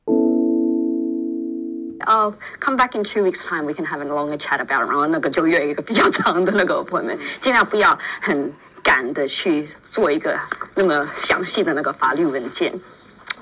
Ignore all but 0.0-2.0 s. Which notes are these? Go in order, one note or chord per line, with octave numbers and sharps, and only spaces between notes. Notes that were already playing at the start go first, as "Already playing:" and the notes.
B3 C#4 E4 A4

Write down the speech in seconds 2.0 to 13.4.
哦 come back in two weeks time，we can have a longer chat about。然后那个就约一个比较长的那个 appointment，尽量不要很。敢的去做一个那么详细的那个法律文件。